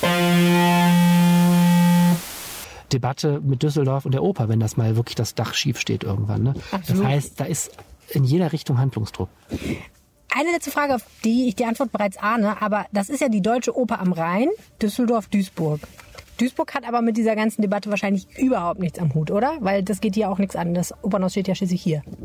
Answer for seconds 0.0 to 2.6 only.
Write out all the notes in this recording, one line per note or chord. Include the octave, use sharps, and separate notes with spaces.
F3 C5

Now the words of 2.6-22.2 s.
Debatte mit Düsseldorf und der Oper, wenn das mal wirklich das Dach schief steht irgendwann. Ne? Das heißt, da ist in jeder Richtung Handlungsdruck. Eine letzte Frage, auf die ich die Antwort bereits ahne, aber das ist ja die Deutsche Oper am Rhein, Düsseldorf, Duisburg. Hat aber mit dieser ganzen Debatte wahrscheinlich überhaupt nichts am Hut, oder? Weil das geht hier auch nichts an. Das Opernhaus steht ja schließlich hier.